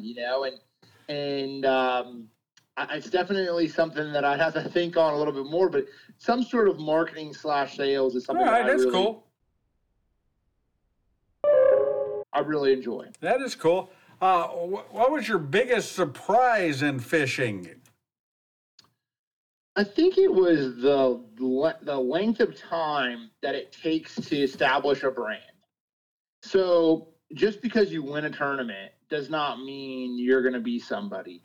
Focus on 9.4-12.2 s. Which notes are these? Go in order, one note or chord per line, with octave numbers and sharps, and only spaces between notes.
D5
C5
C#5
G#4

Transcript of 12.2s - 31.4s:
I really enjoy. That is cool. Uh, what was your biggest surprise in fishing? I think it was the the length of time that it takes to establish a brand. So just because you win a tournament does not mean you're going to be somebody.